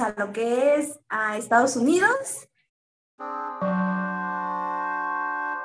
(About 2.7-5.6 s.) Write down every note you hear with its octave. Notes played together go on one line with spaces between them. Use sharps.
C4 D4 G#4
F#3 D4 F#4 C5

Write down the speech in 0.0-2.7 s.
a lo que es a Estados Unidos